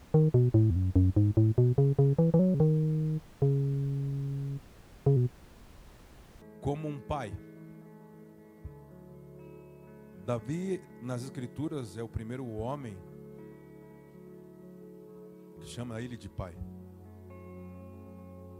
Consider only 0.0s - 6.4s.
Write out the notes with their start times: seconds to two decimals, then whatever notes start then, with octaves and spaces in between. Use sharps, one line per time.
0.14 D#3
0.34 B2
0.54 A2
0.70 E2
0.76 F#2
0.96 F#2
1.16 G#2
1.37 A2
1.58 B2
1.78 C#3
1.99 C#3
2.19 E3
2.34 E3
2.39 F#3
2.54 C#3
2.60 D#3
3.42 C#3
5.06 C#3
5.16 B2